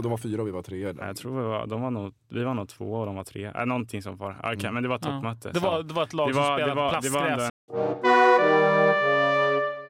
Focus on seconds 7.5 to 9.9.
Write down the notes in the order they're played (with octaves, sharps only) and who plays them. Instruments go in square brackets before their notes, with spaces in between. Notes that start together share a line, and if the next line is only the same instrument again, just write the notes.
[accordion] G2 B2 D#3
[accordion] B3 F#4 [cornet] B4
[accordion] D#3 G3 [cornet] D5
[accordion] C#3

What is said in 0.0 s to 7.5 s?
de var fyra och vi var trea. jag tror vi var, de var nog, vi var nog två och de var tre. Äh, någonting som var. Okej, Mm. men det var ett Ja. toppmöte. Det, var, det var ett lag Det som var- spelade det det var plastgräs.